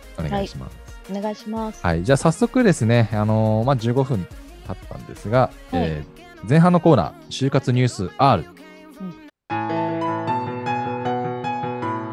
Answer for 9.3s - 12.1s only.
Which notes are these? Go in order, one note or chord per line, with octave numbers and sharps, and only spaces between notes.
A2 G#5
E3
A5
E3
B5
A2
B2 A5
B2
B2 G#5
B2
B2 F#5
B2
B2 G#5
B2
A2 B5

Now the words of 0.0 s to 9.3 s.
うんお願いします、お願いします。はい、じゃあ早速ですね、あのーまあ、15分 経ったんですが、えー前半のコーナー、就活ニュース R、うん。